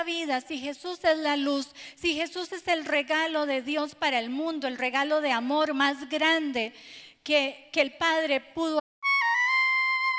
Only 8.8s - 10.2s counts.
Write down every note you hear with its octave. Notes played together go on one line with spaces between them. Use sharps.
C#6
A#5
B5
C6